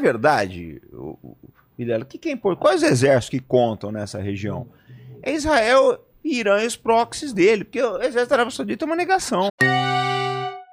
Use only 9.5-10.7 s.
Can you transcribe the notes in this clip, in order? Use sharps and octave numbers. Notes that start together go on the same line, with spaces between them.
C3 G4 F#5 A#6